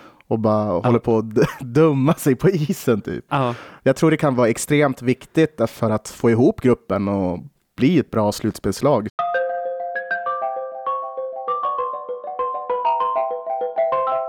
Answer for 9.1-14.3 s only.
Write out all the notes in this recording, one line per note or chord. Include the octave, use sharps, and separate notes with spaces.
F5 D#6
C5 G6
F5
C5
F5
C5 G#6
F5 G6
C5 D6
E5 G5
C5
E5 G5
C5 C#6
E5 G5
C5
E5 G5
B4 D6
D5 F#5 C#6
B4 C6
D5 F#5
B4
D5 F#5
B4 C6
D5 F#5
B4 B5
E5 G5 A#5
B4 C6
E5 G5
B4
E5 G5
B4
E5 G5
C5 C6
E5 G5 E6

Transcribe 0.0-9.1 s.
och bara håller på att d- dumma sig på isen typ. Ja, Jag tror det kan vara extremt viktigt för att få ihop gruppen och bli ett bra slutspelslag.